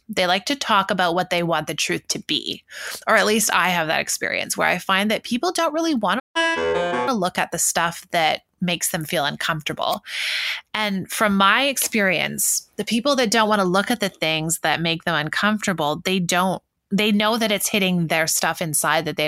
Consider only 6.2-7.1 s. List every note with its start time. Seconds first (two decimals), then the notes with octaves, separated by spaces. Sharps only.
6.36 E4
6.56 E2
6.74 F3
6.93 B2